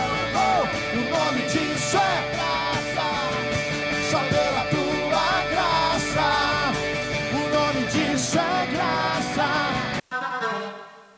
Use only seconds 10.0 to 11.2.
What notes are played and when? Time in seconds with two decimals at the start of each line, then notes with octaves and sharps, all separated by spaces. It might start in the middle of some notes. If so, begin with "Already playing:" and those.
10.11 B3
10.21 C4
10.31 B3
10.41 A3
10.50 G3